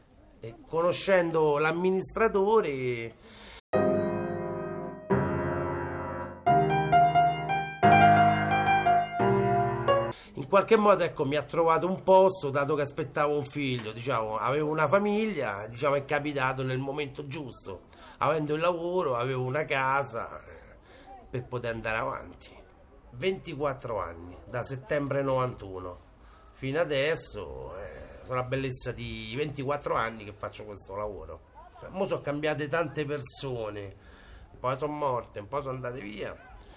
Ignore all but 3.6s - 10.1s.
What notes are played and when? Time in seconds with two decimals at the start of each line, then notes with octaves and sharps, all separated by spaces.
3.73 G#1 G2 F3 G#3 C4 D#5
5.10 G1 F2 C#3 F3
6.46 C#2 C3 D#3 F5
6.70 G5
6.92 F5
7.15 F5
7.49 G5
7.83 G#1 G#2 D#3 F5
7.92 G5
8.01 F5
8.16 F5
8.51 G5
8.66 G5
8.86 F5
9.19 C2 A#2 G3 A#3
9.88 C#5